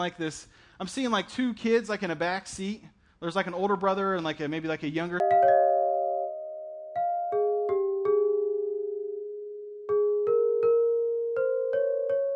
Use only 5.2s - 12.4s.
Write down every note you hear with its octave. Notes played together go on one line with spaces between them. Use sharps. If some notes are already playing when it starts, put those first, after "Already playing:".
Already playing: G4 D#5 F5
F5
C#5
D#5
F5
G#4
G4
G#4
G#4
A#4
A#4
C5
C#5
C#5